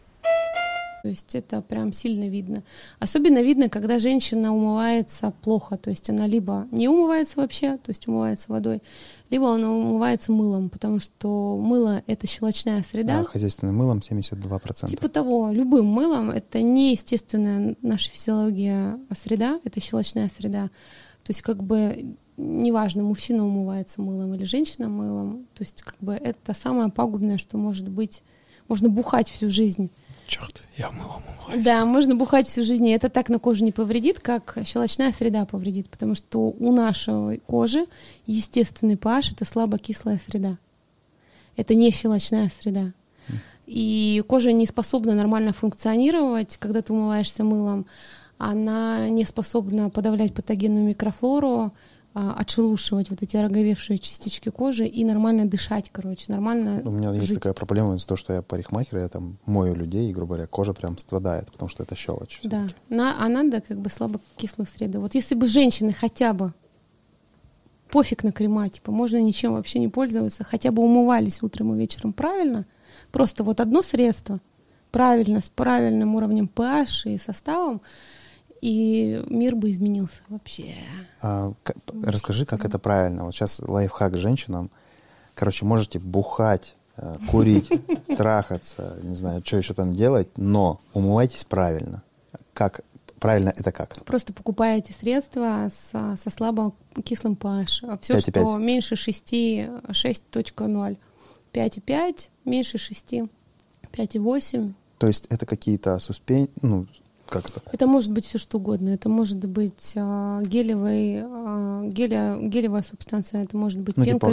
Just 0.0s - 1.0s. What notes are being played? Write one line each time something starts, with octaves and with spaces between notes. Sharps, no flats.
E5
F5